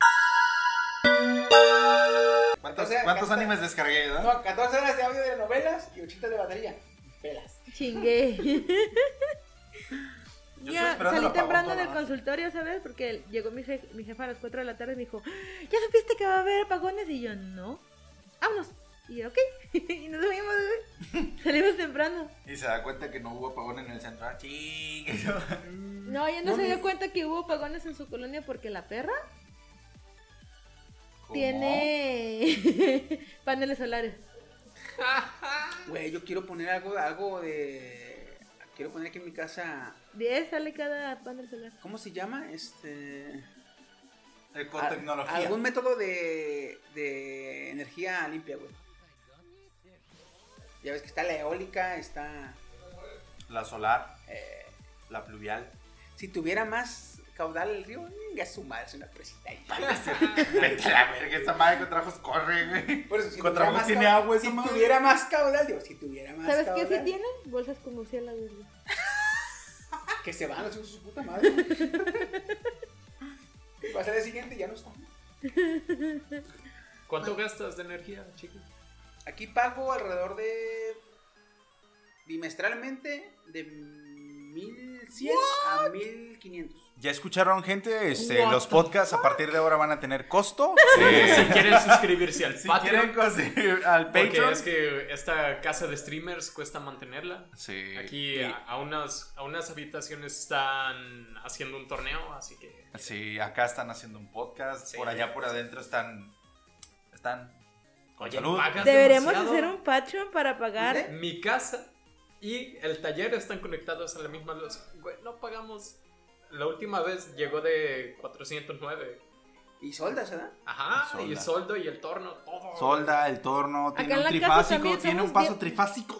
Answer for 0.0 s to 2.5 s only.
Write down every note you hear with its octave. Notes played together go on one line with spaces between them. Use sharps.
A#5 B5 F6 F#6 G#6
B3 D5
A#4 D5 G#5 E6 G6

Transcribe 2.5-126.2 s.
¿Cuántos, animes descargué, verdad? No, 14 horas de audio de novelas y 80 de batería. Pelas. Chingué. Yo estoy ya salí temprano del consultorio, ¿sabes? Porque llegó mi, je- mi jefa a las 4 de la tarde y me dijo, ¿ya supiste que va a haber apagones? Y yo, no. Vámonos. Y yo, ok. y nos fuimos, güey. Salimos temprano. Y se da cuenta que no hubo apagón en el centro. Ah, chingue. No, ella no, No, se dio cuenta que hubo apagones en su colonia porque la perra ¿Cómo? tiene paneles solares. Güey, yo quiero poner algo, algo de. Quiero poner aquí en mi casa. 10 sale cada panel solar. ¿Cómo se llama? Este. Ecotecnología. Al- Algún método de, de energía limpia, güey. Ya ves que está la eólica, está. La solar, eh, la pluvial. si tuviera más caudal el río, ya su madre es una presita ahí. Vete a la verga, esa madre con trabajos corre, güey. Por eso, si Con tuviera trabajos más tiene agua esa Si madre. tuviera más caudal, digo, si tuviera más ¿Sabes qué caudal. sí tienen? Bolsas con murciélagos. güey. Que se van hijos de su puta madre. Va a ser el siguiente, ya no está. ¿Cuánto gastas de energía, chicos? Aquí pago alrededor de. bimestralmente de 1100 a 1500. ¿Ya escucharon, gente? Este, What los podcasts a partir de ahora van a tener costo. si quieren suscribirse al Si Patreon, quieren conseguir al porque Patreon. es que esta casa de streamers cuesta mantenerla. Sí. Aquí Y- a, a unas, a unas habitaciones están haciendo un torneo, así que... Sí, acá están haciendo un podcast. Sí. Por allá, por adentro están. Están. Con Oye, salud. Deberíamos demasiado. hacer un Patreon para pagar. Mi casa y el taller están conectados a la misma luz. Güey, no pagamos... La última vez llegó de 409. Y soldas, ¿verdad? Ajá, y el Solda. soldo y el torno, todo. Solda, el torno, Acá tiene en un la casa trifásico, tiene un paso diez- trifásico